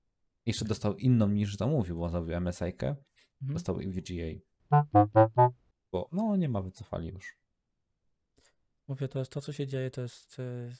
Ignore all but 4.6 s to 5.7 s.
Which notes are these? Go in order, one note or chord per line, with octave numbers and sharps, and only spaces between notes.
D3
G#2
A2
B2